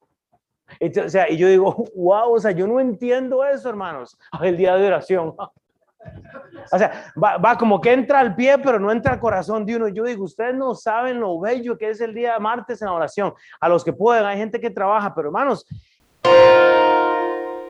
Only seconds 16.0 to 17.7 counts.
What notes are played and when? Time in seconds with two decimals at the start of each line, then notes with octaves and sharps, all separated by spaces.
16.25 D#4 F4 A#4 C5 F#5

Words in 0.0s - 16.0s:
O sea, y yo digo, wow, o sea, yo no entiendo eso, hermanos. El día de oración. O sea, va, como que entra al pie, pero no entra al corazón de uno. Yo digo, ustedes no saben lo bello que es el día de martes en la oración. A los que pueden, hay gente que trabaja, pero hermanos,